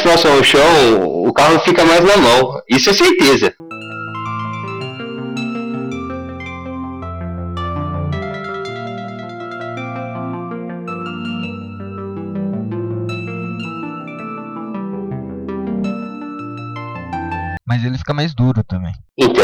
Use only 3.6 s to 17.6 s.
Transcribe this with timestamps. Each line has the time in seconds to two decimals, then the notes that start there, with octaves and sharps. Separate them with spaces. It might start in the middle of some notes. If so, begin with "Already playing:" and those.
Already playing: E3
3.71 A2 E6
3.81 F6
3.90 A2 E6
4.08 A2
4.15 C6
4.25 A2 D6
4.39 C6
4.45 A2
4.53 D6
4.63 G3 E6
4.81 C3 F6
4.99 A#3
5.18 C3
5.36 C3 E6
5.55 A#3
5.74 C3
5.91 F2 D6
6.10 C4
6.29 C4
6.40 C6
6.46 C4 D6
6.66 C4
6.84 C3
7.02 F2 E5
7.21 F3
7.38 F2
7.57 F2 D5
7.76 D3
7.94 F2
8.12 G3 E5
8.22 F5
8.31 G3 E5
8.44 G3 F5
8.54 E5
8.65 A#2 F5
8.76 E5
8.86 G3 F5
8.98 E5
9.04 A#2 F5
9.19 F3 E5
9.29 F5
9.40 A#2 E5
9.51 F5
9.59 A#2 E5
9.77 C4 D6
9.96 C4
10.15 F3
10.33 F3
10.51 A#3
10.69 F3
10.88 G2 E6
11.06 A#3 F6
11.25 A#3 F6
11.43 G2 E6
11.61 G2
11.80 G3
11.98 G3
12.17 E3
12.35 G3
12.53 A2
12.71 F3
12.90 A2
13.09 A2 E6
13.27 A#3
13.45 A#3
13.60 F6
13.63 E3 E6
13.83 D4
14.00 C3
14.07 D6
14.19 A3 E6
14.37 D4
14.56 E3
14.74 G3
14.93 E2
15.11 C3
15.29 E2
15.48 G3
15.67 A#3
15.84 D4 E6
16.02 D4
16.21 D4
16.39 A#2 E6
16.57 A#2 E6
16.76 D4 C6
16.95 F2 A5
17.13 E3 G5
17.31 F2 A5